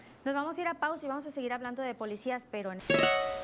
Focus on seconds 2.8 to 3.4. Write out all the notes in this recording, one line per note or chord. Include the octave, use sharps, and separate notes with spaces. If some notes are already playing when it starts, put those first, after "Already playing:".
C#5 D#5 E5 F#5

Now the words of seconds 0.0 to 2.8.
Nos vamos a ir a pausa y vamos a seguir hablando de policías, pero en